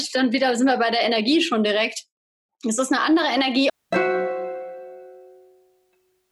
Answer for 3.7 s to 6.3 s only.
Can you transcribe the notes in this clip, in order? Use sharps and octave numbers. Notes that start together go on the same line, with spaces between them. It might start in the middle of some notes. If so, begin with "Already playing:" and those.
F#4 C5 E5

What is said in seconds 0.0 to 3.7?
ich, dann wieder, sind wir bei der Energie schon direkt. Es ist eine andere Energie,